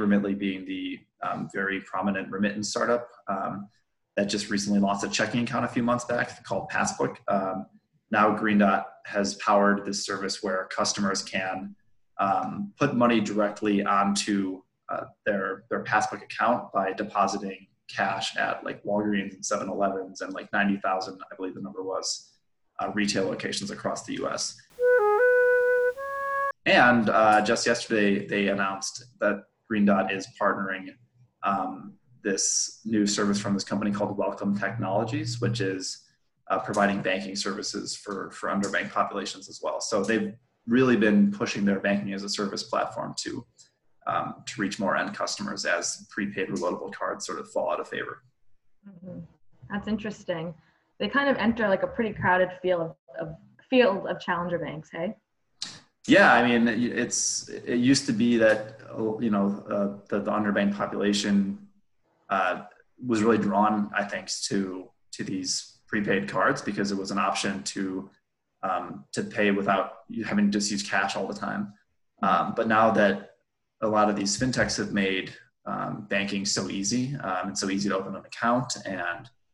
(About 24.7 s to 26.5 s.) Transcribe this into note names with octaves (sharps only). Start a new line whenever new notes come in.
B4
G#4
B4
C#5